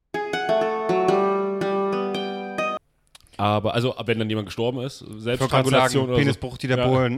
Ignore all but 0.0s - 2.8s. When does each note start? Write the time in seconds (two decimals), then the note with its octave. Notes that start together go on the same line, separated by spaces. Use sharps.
0.14 G#4
0.33 F#5
0.49 A3
0.61 A4
0.89 F#3
1.08 G3
1.61 G3
1.92 B3
2.14 G5
2.58 D#5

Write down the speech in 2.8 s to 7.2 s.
Aber, also, wenn dann jemand gestorben ist, Selbststrangulation sagen, oder Penisbruch, so. Bohlen.